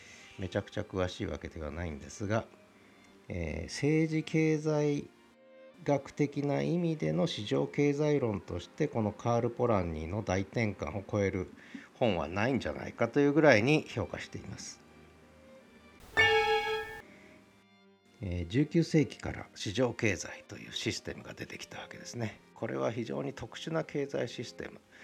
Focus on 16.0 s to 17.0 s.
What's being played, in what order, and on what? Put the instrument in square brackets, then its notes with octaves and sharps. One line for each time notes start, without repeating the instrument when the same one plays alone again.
[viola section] A4 G#5 [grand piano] A6 C#7 F7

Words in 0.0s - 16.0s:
めちゃくちゃ詳しいわけではないんですが、えー、政治経済学的な意味での市場経済論としてこのカール・ポランニーの大転換を超える本はないんじゃないかというぐらいに評価しています。